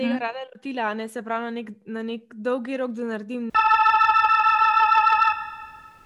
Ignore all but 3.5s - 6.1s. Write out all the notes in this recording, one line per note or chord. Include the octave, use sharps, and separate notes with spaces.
A5 E6